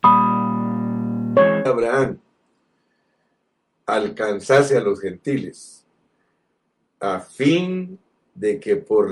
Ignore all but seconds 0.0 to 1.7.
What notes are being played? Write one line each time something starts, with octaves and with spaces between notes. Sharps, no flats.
A#2 G3 B5 D#6
E3 G#3 C4 C#5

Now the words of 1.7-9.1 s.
Abraham alcanzase a los gentiles, a fin de que por